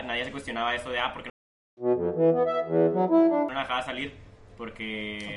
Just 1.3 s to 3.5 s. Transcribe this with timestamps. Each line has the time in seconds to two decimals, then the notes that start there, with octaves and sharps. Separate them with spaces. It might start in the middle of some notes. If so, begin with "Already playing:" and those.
1.80 B2
1.93 F2
2.15 E3
2.32 B3
2.46 E5
2.63 E2
2.93 F#3
3.10 E4
3.29 D4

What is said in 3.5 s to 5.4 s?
no la dejaba salir? Porque...